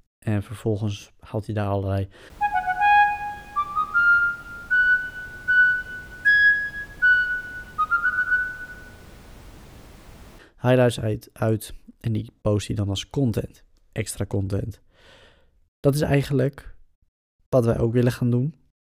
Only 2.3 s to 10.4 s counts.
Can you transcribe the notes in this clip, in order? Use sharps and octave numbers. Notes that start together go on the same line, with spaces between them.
G#5
F#5
F#5
G#5
D6
D#6
F6
F#6
F#6
G#6
F#6
D#6
F6
F#6
F#6
F#6